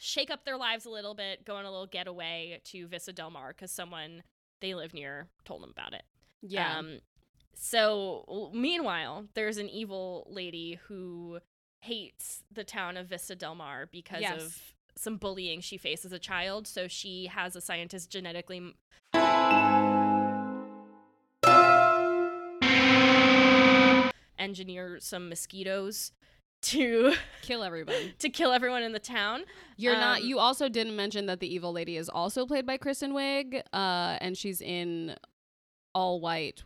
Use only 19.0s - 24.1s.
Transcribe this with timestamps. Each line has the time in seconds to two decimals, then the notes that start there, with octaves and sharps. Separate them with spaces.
19.14 C4 E4 A4 B4 G#5
19.51 G#2 E7
21.43 F4 E5
22.63 B3 C4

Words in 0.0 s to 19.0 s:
shake up their lives a little bit, go on a little getaway to Vista Del Mar because someone they live near told them about it. yeah. Um, so meanwhile, there's an evil lady who hates the town of Vista Del Mar because Yes. of some bullying she faced as a child. So she has a scientist genetically